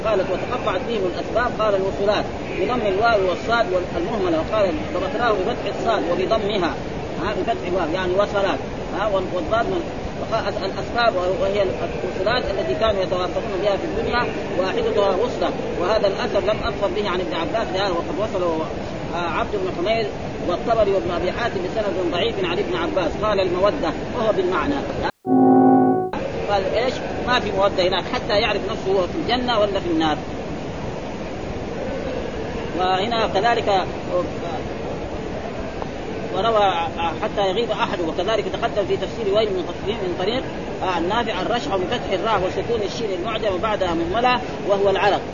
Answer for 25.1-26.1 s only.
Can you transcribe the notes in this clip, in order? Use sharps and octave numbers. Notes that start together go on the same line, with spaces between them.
A1 B2 C4 F#4